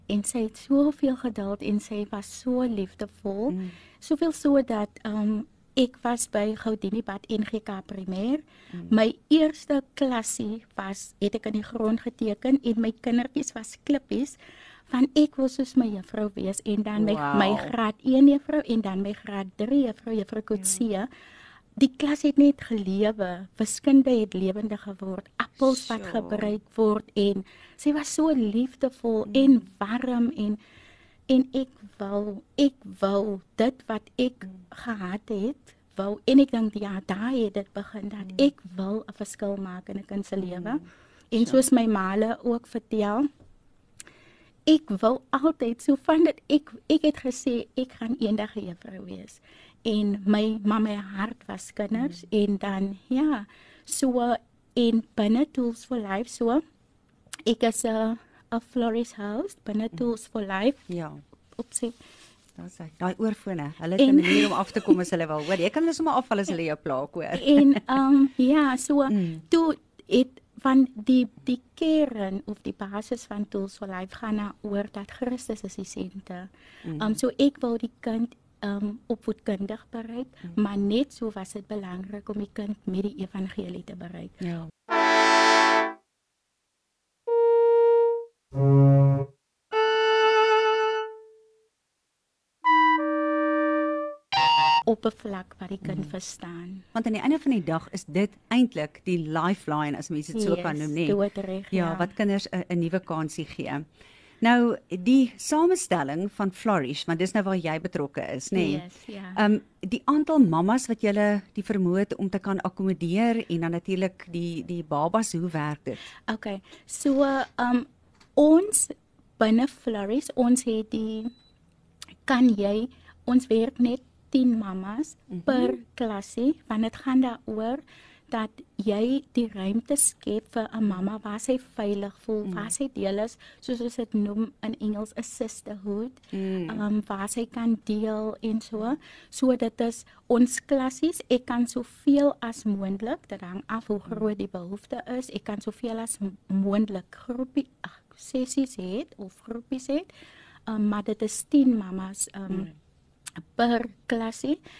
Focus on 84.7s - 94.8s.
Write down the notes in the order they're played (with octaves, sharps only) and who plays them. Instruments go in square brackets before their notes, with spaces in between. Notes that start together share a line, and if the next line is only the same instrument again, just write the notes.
[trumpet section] A3 C#4 E4 F#4 G4 A4
[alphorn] A#4
[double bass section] C#3
[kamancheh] A4 F#6
[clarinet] D#4 [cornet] B5
[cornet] D5
[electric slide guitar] G5 A#5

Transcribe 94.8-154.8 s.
op 'n vlak waar die kind verstaan. Want aan die einde van die dag is dit eintlik die lifeline as mense dit so Yes, kan noem, nê? doodreg, Ja, ja. wat kinders 'n nuwe kansie gee. Nou die samestelling van Flourish, want dis nou waar jy betrokke is, nê? Yes, ja. Ehm um, die aantal mammas wat jy die vermoë het om te kan akkommodeer en dan natuurlik die die babas, hoe werk dit? Okay. So um ons binne Flourish, ons het die kan jy ons werk net 10 mammas mm -hmm. per klasie want dit gaan daaroor dat jy die ruimte skep vir 'n mamma waar sy veilig voel, mm. waar sy deel is, soos ons dit noem in Engels 'n sisterhood. Mm. Um waar sy kan deel en so. So dit is ons klassies, ek kan soveel as moontlik, dit hang af hoe groot die behoefte is. Ek kan soveel as moontlik groepie ag, sessies het of groepies het. Um maar dit is 10 mammas um mm per klasie